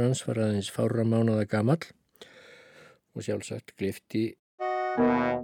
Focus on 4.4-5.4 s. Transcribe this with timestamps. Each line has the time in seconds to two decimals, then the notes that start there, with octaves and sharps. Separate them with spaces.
4.60 F#4 D#5 F#5
4.97 D#2 B2 B3 E4 A#4